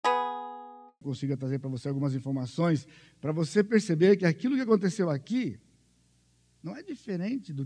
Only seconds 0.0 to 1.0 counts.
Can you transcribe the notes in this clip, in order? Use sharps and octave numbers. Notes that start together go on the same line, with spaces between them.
B3 G#4